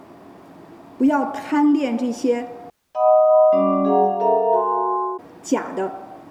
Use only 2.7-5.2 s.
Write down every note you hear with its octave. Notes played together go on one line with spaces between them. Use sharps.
D#5 F#5 B5 D#6
G3 C#4 F#4 D5 D6
G#4 F5 F#5 A#5
F5
A4 A#4 E5 F5 A#5
F#4 G#5 C6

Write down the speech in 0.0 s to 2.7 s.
不要贪恋这些